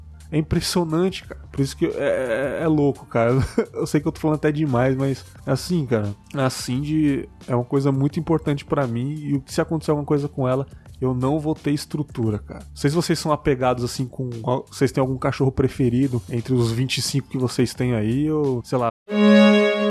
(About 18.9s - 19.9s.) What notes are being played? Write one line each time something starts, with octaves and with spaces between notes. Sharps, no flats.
G#3 C#5